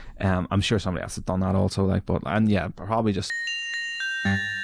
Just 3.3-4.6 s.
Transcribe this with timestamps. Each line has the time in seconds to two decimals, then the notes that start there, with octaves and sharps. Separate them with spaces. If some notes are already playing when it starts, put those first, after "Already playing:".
Already playing: A#6
3.47 F7
3.74 A#6
4.00 G6
4.25 G2 A6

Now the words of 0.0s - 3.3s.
Um, I'm sure somebody else has done that also, like, but, and yeah, probably just